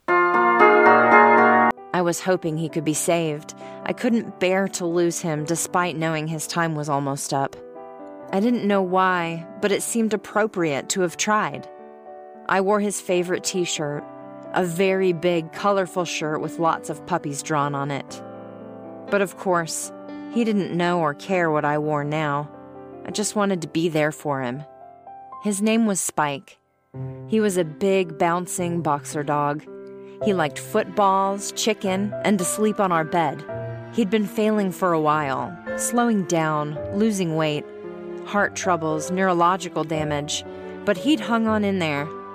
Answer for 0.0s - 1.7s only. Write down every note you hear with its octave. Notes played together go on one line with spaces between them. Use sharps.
F3 F4
A#3 F4
D#4 F4 G#4
A#2 F#4 A#4
A#2 F4 G#4
A#2 F#4 A#4